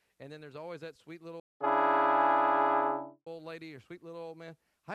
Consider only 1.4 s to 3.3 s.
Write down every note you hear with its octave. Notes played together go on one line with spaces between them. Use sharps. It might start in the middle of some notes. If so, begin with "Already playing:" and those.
C#3 D4 E4 G#4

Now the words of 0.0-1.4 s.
And then there's always that sweet little